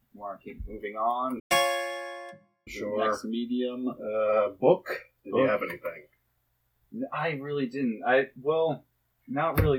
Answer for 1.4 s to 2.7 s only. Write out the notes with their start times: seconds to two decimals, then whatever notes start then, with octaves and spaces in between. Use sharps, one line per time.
1.51 F4 C#5 G#5 C#6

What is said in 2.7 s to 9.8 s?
Sure. Next medium. Uh, book. Did you Book. have anything? I really didn't. I well, not really.